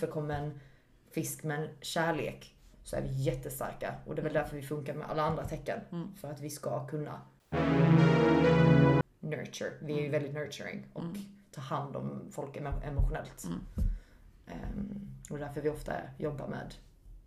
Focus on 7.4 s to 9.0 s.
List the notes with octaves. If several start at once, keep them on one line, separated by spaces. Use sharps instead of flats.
D#2 C#3 E3
A#4
D#2 C#3 E3 B4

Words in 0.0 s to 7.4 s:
För kommer en fisk med en kärlek så är vi jättestarka. Och det är väl därför vi funkar med alla andra tecken. För att vi ska kunna